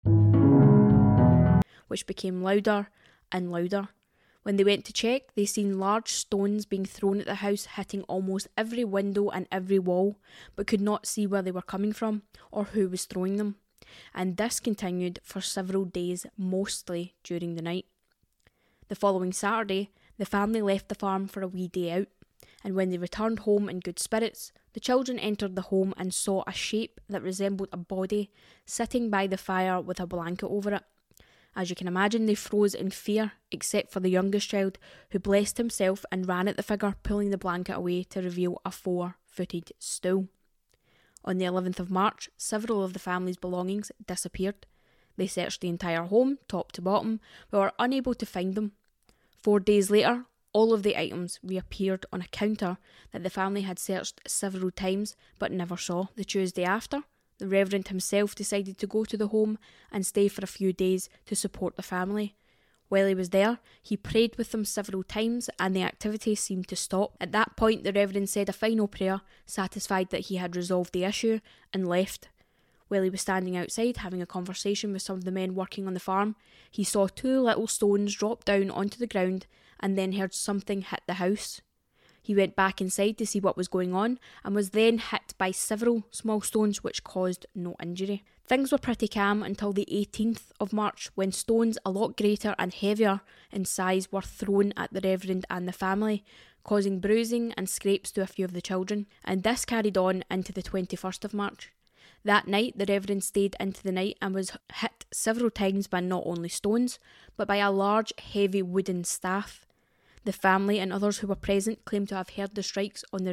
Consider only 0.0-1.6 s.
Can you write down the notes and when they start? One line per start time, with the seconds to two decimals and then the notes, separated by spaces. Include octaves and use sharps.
0.05 G#2 E3
0.33 E3 C#4
0.42 C#3
0.51 B2
0.59 C#3 G#3
0.89 G#1
1.17 E2 B2
1.46 F#3